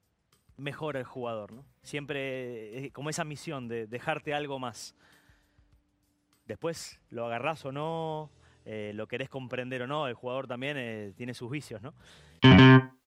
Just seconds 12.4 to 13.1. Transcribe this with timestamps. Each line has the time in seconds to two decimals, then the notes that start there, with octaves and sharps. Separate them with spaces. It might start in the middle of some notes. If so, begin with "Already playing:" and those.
12.44 C3
12.51 F#2
12.58 C3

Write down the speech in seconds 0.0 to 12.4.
mejor el jugador. ¿no? Siempre como esa misión de dejarte algo más. Después lo agarrás o no, lo querés comprender o no, el jugador también tiene sus vicios, ¿no?